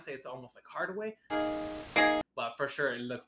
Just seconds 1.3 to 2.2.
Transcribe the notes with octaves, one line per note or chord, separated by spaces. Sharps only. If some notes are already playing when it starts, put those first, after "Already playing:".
Already playing: A#3 D#4 G#4
A#3 D#4 G#4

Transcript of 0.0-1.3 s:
to say it's almost like hard way,